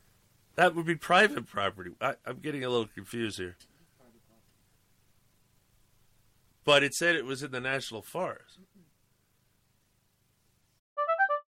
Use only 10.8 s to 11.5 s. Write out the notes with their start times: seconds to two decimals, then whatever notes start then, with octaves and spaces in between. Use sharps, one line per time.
10.98 D5
11.08 E5
11.19 G5
11.30 D5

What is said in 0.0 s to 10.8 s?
That would be private property. I, am getting a little confused here. But it said it was in the national forest.